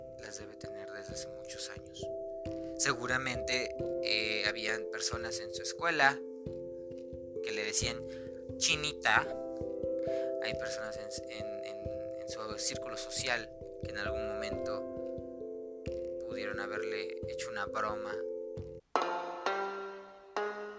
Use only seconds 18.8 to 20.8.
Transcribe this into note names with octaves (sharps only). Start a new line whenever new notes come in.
F#3
F3
G3
G#3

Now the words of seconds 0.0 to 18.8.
las debe tener desde hace muchos años. Seguramente eh, habían personas en su escuela que le decían chinita. Hay personas en, su círculo social que en algún momento pudieron haberle hecho una broma